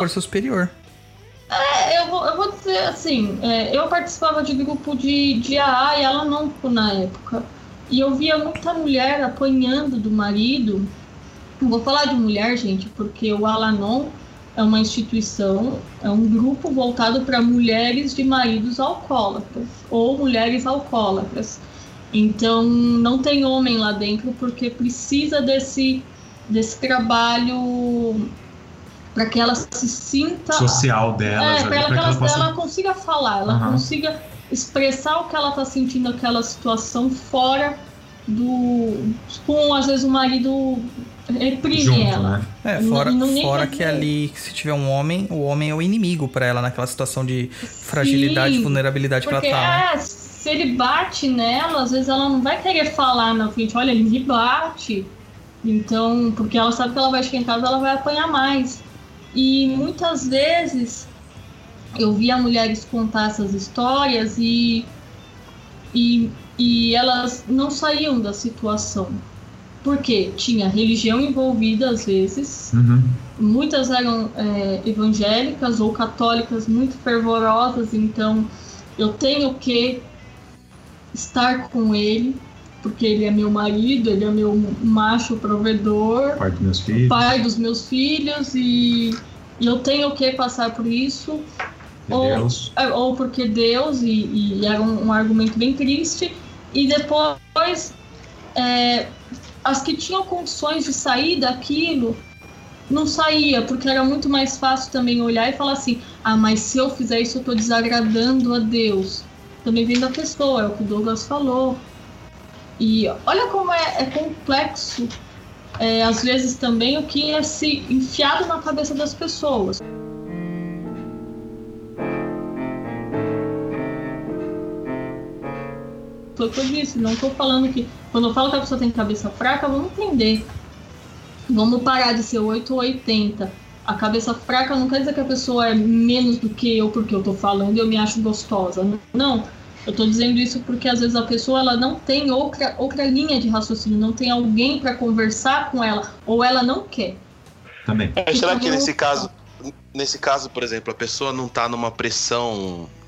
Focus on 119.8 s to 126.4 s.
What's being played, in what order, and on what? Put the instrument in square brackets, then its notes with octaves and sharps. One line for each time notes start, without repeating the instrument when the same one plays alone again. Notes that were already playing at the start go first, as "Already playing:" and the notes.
Already playing: [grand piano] D#3 A3 D#4
[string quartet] F3
[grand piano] A#2 A3 D#4 A4
[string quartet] C#3 [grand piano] F3 A3 C4 D#4 A4
[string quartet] C3
A#2
[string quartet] A2 [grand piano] D#3 A3 C#4 A4
[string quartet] C3
[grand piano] A2 F3 A3 D#4
[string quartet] C3
[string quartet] C#3 [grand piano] A#3 C#4 A4 C5